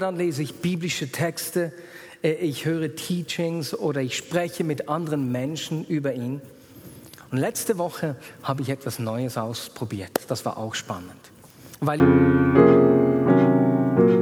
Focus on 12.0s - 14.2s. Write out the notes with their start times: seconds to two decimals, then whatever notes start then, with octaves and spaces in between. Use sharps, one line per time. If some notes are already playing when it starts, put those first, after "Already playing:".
Already playing: F2 C#3 F3
12.55 C3 F3 A#3 C#4 G#4
13.26 C3 D#3 F#3 C#4
13.96 A#2 F#3 A#3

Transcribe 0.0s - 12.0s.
dann lese ich biblische Texte, äh, ich höre Teachings oder ich spreche mit anderen Menschen über ihn. Und letzte Woche habe ich etwas Neues ausprobiert. Das war auch spannend. Weil